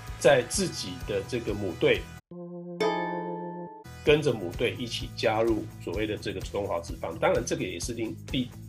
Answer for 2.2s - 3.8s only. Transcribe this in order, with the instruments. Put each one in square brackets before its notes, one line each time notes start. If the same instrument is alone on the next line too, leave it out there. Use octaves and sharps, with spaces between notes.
[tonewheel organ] F3
[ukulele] D#4 E4 G#4 [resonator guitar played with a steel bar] A4